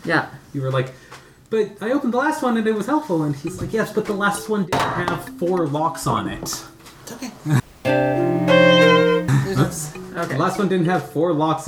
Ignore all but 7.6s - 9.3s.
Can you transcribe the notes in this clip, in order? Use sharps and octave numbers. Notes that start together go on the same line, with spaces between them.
C3 D4 G4 C5
F3 D#4 F4
C5 C#5
A#4